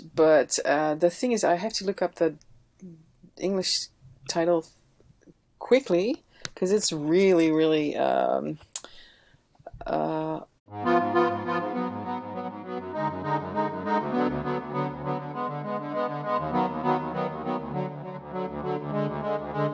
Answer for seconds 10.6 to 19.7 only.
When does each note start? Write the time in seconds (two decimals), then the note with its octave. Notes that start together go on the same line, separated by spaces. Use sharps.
10.69 G#2
10.83 F3 B3 F4
10.98 G#2
11.13 F3 B3 F4
11.28 G#2
11.43 F3 B3 F4
11.58 G#2
11.73 F#3 B3
11.88 G#2
12.02 F#3 B3
12.18 G#2
12.33 F#3 B3
12.47 G#2
12.63 F#3 B3
12.77 F#2
12.93 D3 G#3 D#4
13.07 F#2
13.23 D3 G#3 D#4
13.38 F#2
13.53 D3 G#3 D#4
13.68 F#2
13.82 D3 G#3 D#4
13.98 D2
14.12 D3 F#3 B3
14.27 D2
14.42 D3 F#3 B3
14.57 D2
14.72 D3 F#3 B3
14.87 D2
15.02 D3 F#3 B3
15.17 D3
15.33 G#3 B3
15.47 D3
15.63 G#3 B3
15.77 D3
15.91 G#3 B3
16.06 D3
16.22 G#3 B3
16.36 D#2
16.52 D#3 F#3 B3
16.66 D#2
16.82 D#3 F#3 B3
16.97 D#2
17.12 D#3 F#3 B3
17.27 D#2
17.42 D#3 F#3 B3
17.57 D2
17.71 D3 F#3
17.87 D2
18.01 D3 F#3
18.17 D2
18.31 D3 F#3
18.46 D2
18.61 D3 F#3
18.76 D2
18.91 D3 G#3
19.06 D2
19.21 D3 G#3
19.36 D2
19.52 D3 G#3